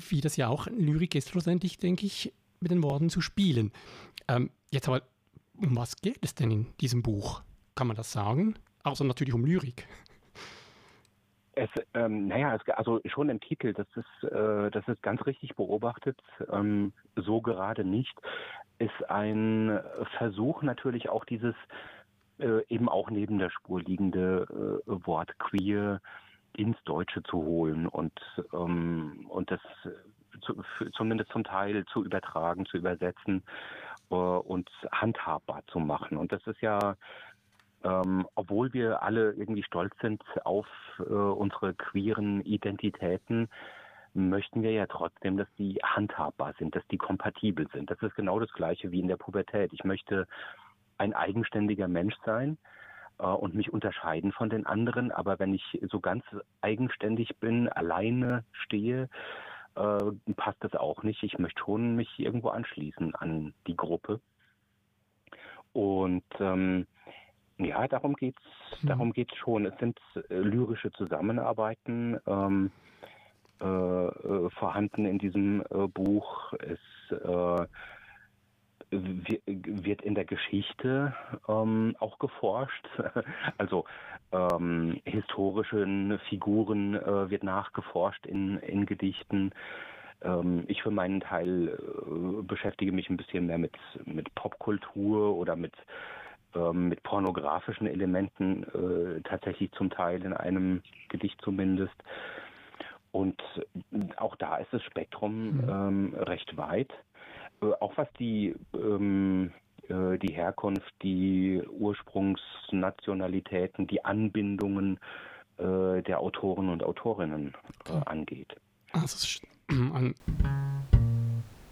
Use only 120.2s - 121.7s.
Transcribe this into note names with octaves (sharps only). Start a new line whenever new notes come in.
D#3
D#3
C#3
A#2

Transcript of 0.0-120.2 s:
wie das ja auch Lyrik ist, schlussendlich, denke ich, mit den Worten zu spielen. Ähm, jetzt aber, um was geht es denn in diesem Buch? Kann man das sagen? Außer natürlich um Lyrik. Es, ähm, naja, es, also schon im Titel, das ist, äh, das ist ganz richtig beobachtet, ähm, so gerade nicht, ist ein Versuch natürlich auch dieses äh, eben auch neben der Spur liegende äh, Wort queer ins Deutsche zu holen und, ähm, und das zu, zumindest zum Teil zu übertragen, zu übersetzen äh, und handhabbar zu machen. Und das ist ja, ähm, obwohl wir alle irgendwie stolz sind auf äh, unsere queeren Identitäten, möchten wir ja trotzdem, dass die handhabbar sind, dass die kompatibel sind. Das ist genau das Gleiche wie in der Pubertät. Ich möchte ein eigenständiger Mensch sein äh, und mich unterscheiden von den anderen. Aber wenn ich so ganz eigenständig bin, alleine stehe, äh, passt das auch nicht. Ich möchte schon mich irgendwo anschließen an die Gruppe. Und ähm, ja, darum geht's. Mhm. Darum geht's schon. Es sind äh, lyrische Zusammenarbeiten ähm, äh, äh, vorhanden in diesem äh, Buch. Es äh, wird in der Geschichte ähm, auch geforscht. Also ähm, historischen Figuren äh, wird nachgeforscht in, in Gedichten. Ähm, ich für meinen Teil äh, beschäftige mich ein bisschen mehr mit, mit Popkultur oder mit, ähm, mit pornografischen Elementen, äh, tatsächlich zum Teil in einem Gedicht zumindest. Und auch da ist das Spektrum mhm. ähm, recht weit. Äh, auch was die, ähm, äh, die Herkunft, die Ursprungsnationalitäten, die Anbindungen äh, der Autoren und Autorinnen äh, angeht. Also es ist ein